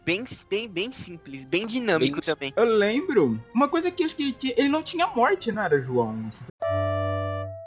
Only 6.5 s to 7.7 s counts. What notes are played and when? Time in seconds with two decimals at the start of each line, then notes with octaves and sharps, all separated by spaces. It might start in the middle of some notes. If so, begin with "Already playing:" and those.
6.62 G2 D5 E5